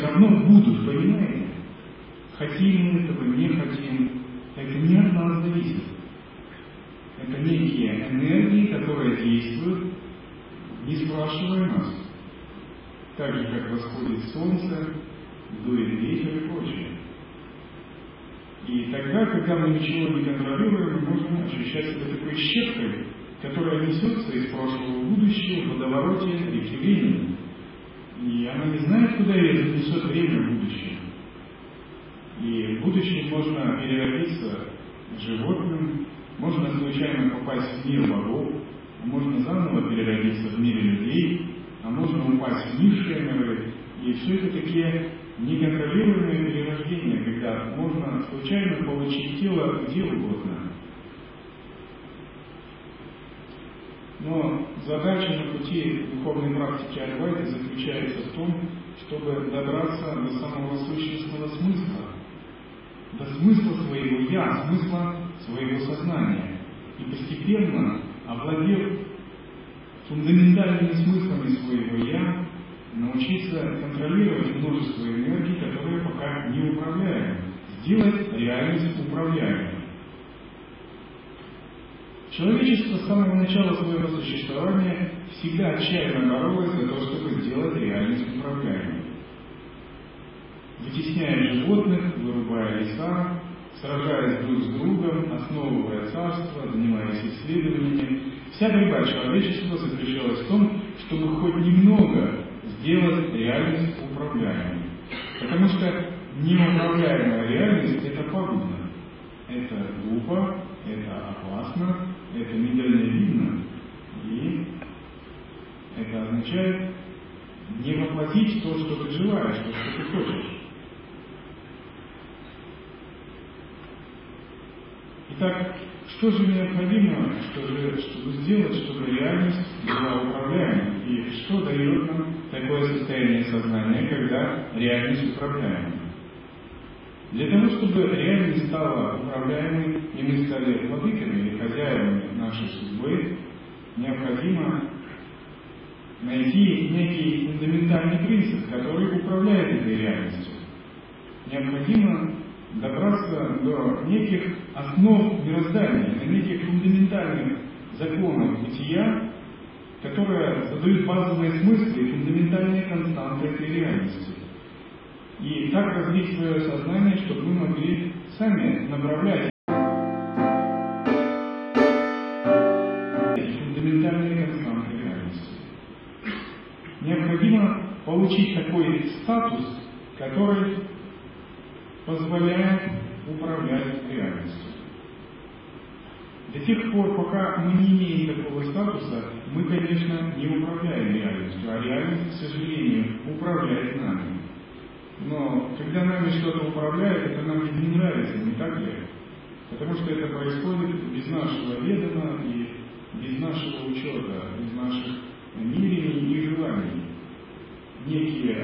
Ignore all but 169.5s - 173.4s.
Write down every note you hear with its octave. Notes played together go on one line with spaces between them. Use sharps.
A2 F3 C4 E4
A2 F3 C4 E4
B3 D4 A4 D5
B3 D4 A4 D5
B2 G3 D4
B2 G3 D4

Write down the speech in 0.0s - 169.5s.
равно будут, понимаете? Хотим мы этого, не хотим. Это не от нас зависит. Это некие энергии, которые действуют, не спрашивая нас. Так же, как восходит солнце, дует ветер и прочее. И тогда, когда мы ничего не контролируем, мы можем ощущать себя такой щепкой, которая несется из прошлого в будущее в водовороте реки времени. И она не знает, куда ее занесет время в будущее. И в будущем можно переродиться животным, можно случайно попасть в мир богов, можно заново переродиться в мире людей, а можно упасть в низшие миры. И все это такие неконтролируемые перерождения, когда можно случайно получить тело где угодно. Но задача на пути духовной практики Адвайты заключается в том, чтобы добраться до самого сущностного смысла, до смысла своего «я», смысла своего сознания. И постепенно, овладев фундаментальными смыслами своего «я», научиться контролировать множество энергий, которые пока не управляемы, сделать реальность управляемой. Человечество с самого начала своего существования всегда отчаянно боролось за то, чтобы сделать реальность управляемой. Вытесняя животных, вырубая леса, сражаясь друг с другом, основывая царство, занимаясь исследованиями, вся борьба человечества заключалась в том, чтобы хоть немного сделать реальность управляемой. Потому что неуправляемая реальность– это пагубно, это глупо, это опасно, это недальновидно, и это означает не воплотить то, что ты желаешь, то, что ты хочешь. Итак, что же необходимо, что же, чтобы сделать, чтобы реальность была управляемой? И что дает нам такое состояние сознания, когда реальность управляема? Для того, чтобы реальность стала управляемой, и мы стали владыками или хозяевами нашей судьбы, необходимо найти некий фундаментальный принцип, который управляет этой реальностью. Необходимо добраться до неких основ мироздания, до неких фундаментальных законов бытия, которые задают базовые смыслы и фундаментальные константы этой реальности. И так развить свое сознание, чтобы мы могли сами направлять